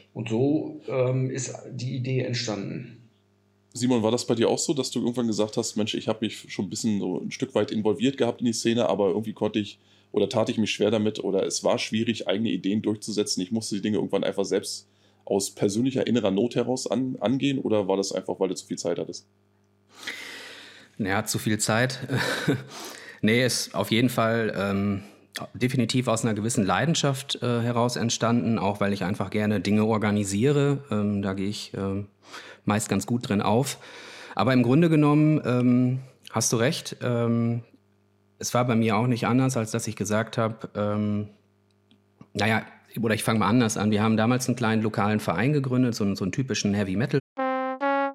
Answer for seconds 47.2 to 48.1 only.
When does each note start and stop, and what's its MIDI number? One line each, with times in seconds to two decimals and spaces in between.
47.38 47.73 60
47.81 48.07 61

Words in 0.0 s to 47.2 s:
Und so ähm, ist die Idee entstanden. Simon, war das bei dir auch so, dass du irgendwann gesagt hast, Mensch, ich habe mich schon ein bisschen so ein Stück weit involviert gehabt in die Szene, aber irgendwie konnte ich oder tat ich mich schwer damit oder es war schwierig, eigene Ideen durchzusetzen. Ich musste die Dinge irgendwann einfach selbst aus persönlicher innerer Not heraus an, angehen oder war das einfach, weil du zu viel Zeit hattest? Naja, zu viel Zeit. nee, ist auf jeden Fall ähm, definitiv aus einer gewissen Leidenschaft äh, heraus entstanden, auch weil ich einfach gerne Dinge organisiere. Ähm, da gehe ich äh, meist ganz gut drin auf. Aber im Grunde genommen ähm, hast du recht. Ähm, es war bei mir auch nicht anders, als dass ich gesagt habe, ähm, naja, oder ich fange mal anders an. Wir haben damals einen kleinen lokalen Verein gegründet, so, einen, so einen typischen Heavy Metal